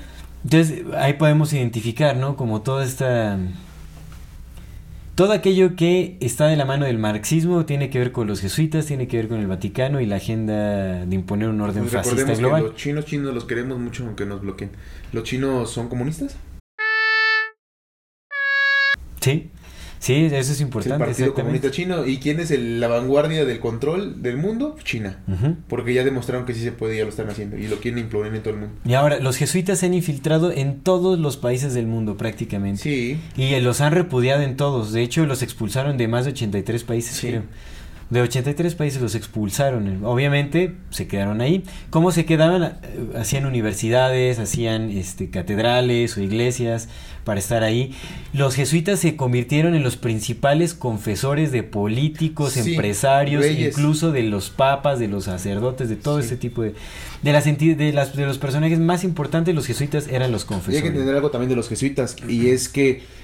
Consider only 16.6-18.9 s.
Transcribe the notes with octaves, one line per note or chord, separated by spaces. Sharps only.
A4
C#5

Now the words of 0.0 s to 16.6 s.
Entonces, ahí podemos identificar, ¿no? Como toda esta... Todo aquello que está de la mano del marxismo tiene que ver con los jesuitas, tiene que ver con el Vaticano y la agenda de imponer un orden Pues fascista que global. los chinos chinos los queremos mucho aunque nos bloqueen. ¿Los chinos son comunistas?